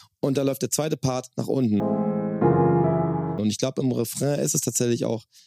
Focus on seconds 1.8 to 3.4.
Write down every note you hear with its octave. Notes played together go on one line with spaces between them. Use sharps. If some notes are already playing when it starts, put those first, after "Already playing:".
Already playing: A2 E3 G#3 C4 E4
F#2 C#3 E3 F4
E4